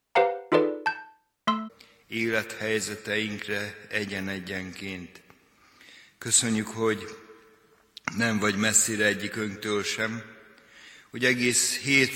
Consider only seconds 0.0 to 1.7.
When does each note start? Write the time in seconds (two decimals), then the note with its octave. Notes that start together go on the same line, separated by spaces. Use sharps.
0.15 G4 B4 C5 F5 F#5 A#5
0.52 D#4 F4 G#4 A4 B4 D5
0.86 A5 G6
1.47 A3 C6 E6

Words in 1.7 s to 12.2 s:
élethelyzeteinkre egyen-egyenként. Köszönjük, hogy nem vagy messzire egyikünktől sem, hogy egész hét